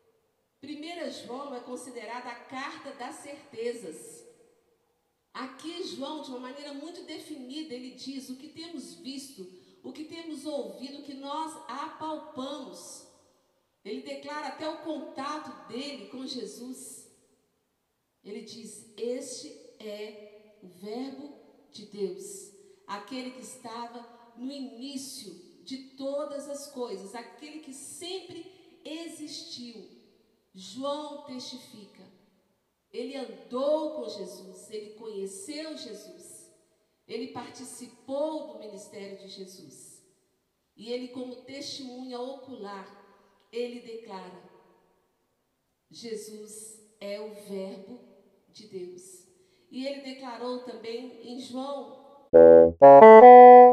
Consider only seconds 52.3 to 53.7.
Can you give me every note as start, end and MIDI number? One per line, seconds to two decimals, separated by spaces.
52.34 52.64 40
52.82 53.00 49
53.01 53.21 57
53.21 53.69 59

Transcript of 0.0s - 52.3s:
1 João é considerada a carta das certezas. Aqui, João, de uma maneira muito definida, ele diz o que temos visto, o que temos ouvido, o que nós apalpamos. Ele declara até o contato dele com Jesus. Ele diz: Este é o Verbo de Deus, aquele que estava no início de todas as coisas, aquele que sempre existiu João testifica. Ele andou com Jesus, ele conheceu Jesus, ele participou do ministério de Jesus. E ele, como testemunha ocular, ele declara: Jesus é o Verbo de Deus. E ele declarou também em João,